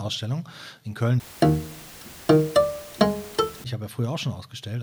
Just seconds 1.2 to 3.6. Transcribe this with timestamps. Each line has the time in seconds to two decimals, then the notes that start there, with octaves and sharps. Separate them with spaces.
1.42 D#2
2.29 D#3
2.56 D5
3.01 G#3
3.39 A4